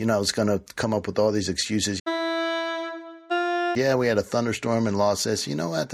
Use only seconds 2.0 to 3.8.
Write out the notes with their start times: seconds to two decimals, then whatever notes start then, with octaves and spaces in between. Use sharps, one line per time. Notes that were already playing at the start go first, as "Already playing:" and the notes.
2.07 E4
3.30 F4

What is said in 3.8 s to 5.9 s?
Yeah, we had a thunderstorm, and Law says, "You know what?